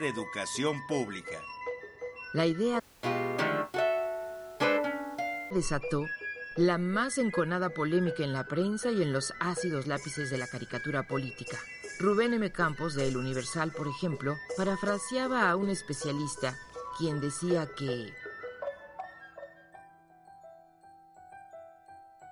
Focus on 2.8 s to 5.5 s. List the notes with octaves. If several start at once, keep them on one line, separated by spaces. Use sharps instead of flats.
B2 G#3 F4 G4
D3 D#3 F3 G#3 A3
F#4 A4 E5
G#3 D4 A4 B4 C5
C#4
F5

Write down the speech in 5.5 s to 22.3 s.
desató la más enconada polémica en la prensa y en los ácidos lápices de la caricatura política. Rubén M. Campos de El Universal, por ejemplo, parafraseaba a un especialista quien decía que